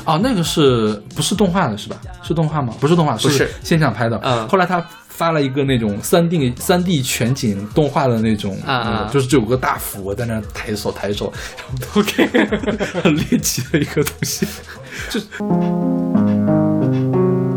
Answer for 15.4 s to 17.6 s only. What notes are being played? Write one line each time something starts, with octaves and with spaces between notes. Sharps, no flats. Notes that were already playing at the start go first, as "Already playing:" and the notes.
Already playing: G#3
F3
C4
G#2
D#3
C3
F#3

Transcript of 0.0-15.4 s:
哦，那个是不是动画的，是吧？是动画吗？不是动画，不是现场拍的。嗯后来他 发了一个那种三 D 三 D 全景动画的那种，啊啊就是就有个大佛在那抬手抬手，然后 OK，很猎奇的一个东西。就